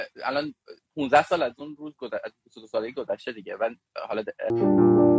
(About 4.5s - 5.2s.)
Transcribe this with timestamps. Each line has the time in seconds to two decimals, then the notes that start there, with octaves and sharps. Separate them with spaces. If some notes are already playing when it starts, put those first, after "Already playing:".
Already playing: A#2
4.60 G3 D4
4.78 A#2
4.95 G3 D4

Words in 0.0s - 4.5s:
الان 15 سال از اون روز گذشته 22 سالگی گذشته دیگه و حالا